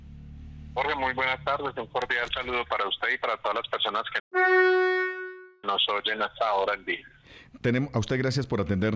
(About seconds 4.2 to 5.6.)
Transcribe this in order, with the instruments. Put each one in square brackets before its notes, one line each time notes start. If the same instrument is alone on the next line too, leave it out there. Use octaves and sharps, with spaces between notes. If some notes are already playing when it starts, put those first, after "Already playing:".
[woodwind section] F#4